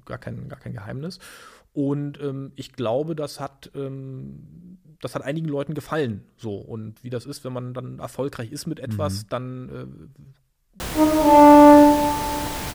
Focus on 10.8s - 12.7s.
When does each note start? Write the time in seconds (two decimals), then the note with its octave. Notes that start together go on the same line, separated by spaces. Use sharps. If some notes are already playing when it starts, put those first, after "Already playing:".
10.96 D#4
11.20 D4